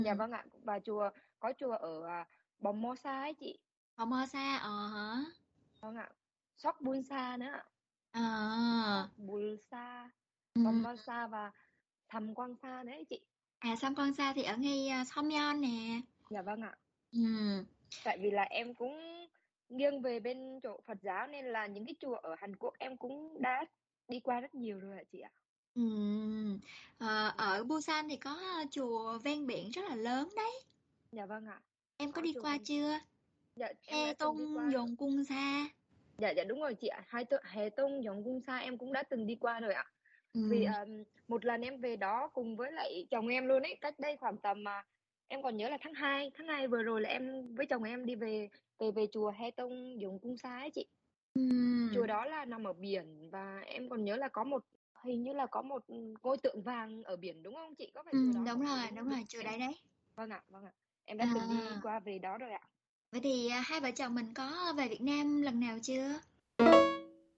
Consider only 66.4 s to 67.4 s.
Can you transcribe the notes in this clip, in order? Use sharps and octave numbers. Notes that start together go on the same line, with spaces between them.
A#3
E4
C#5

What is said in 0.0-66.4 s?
dạ vâng ạ và chùa có chùa ở à, Bồng Mô Sa ấy chị. Họ mơ xa ờ hả? Vâng ạ. Sóc Bun Sa nữa ạ. À, Bùn Sa ừ. Bồng Mô Sa và Thầm Quang Sa nữa ấy chị à Sam Con Sa thì ở ngay uh, Somyeon nè. Dạ vâng ạ. Ừ. tại vì là em cũng nghiêng về bên chỗ Phật giáo nên là những cái chùa ở Hàn Quốc em cũng đã đi qua rất nhiều rồi ạ chị ạ. Ừ. Ờ, ở Busan thì có chùa ven biển rất là lớn đấy. Dạ vâng ạ. Em có có đi chùa qua ven chưa? Dạ em He Tông Dồn Cung Sa. Dạ dạ đúng rồi chị ạ. Hai Hè Tông Dòng Cung Sa em cũng đã từng đi qua rồi ạ ừ. vì um, một lần em về đó cùng với lại chồng em luôn ấy cách đây khoảng tầm mà em còn nhớ là tháng 2 tháng 2 vừa rồi là em với chồng em đi về về về chùa He Tông Dòng Cung Sa ấy chị. Ừ. chùa đó là nằm ở biển và em còn nhớ là có một hình như là có một ngôi tượng vàng ở biển đúng không chị? Có phải Ừ, chùa đó? đúng rồi đúng đúng rồi chùa đấy đấy. Vâng ạ vâng ạ. Em đã từng đi à qua về đó rồi ạ. Vậy thì uh, hai vợ chồng mình có về Việt Nam lần nào chưa